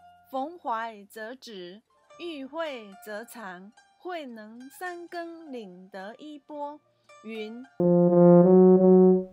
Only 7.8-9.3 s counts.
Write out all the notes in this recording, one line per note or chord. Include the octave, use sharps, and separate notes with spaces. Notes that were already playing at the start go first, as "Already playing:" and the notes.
Already playing: F3
F3
F#3
F#3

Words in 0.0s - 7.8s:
逢怀则止，遇会则藏。会能三更领得衣钵。云：